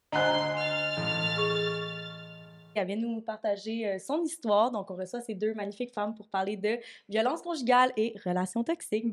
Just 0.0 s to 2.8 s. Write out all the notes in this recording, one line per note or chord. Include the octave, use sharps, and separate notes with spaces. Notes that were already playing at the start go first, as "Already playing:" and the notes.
D2 C5 D#5 F#5 G#5 A#5 C6 F#6
F6 A6
A1
G#4 C#6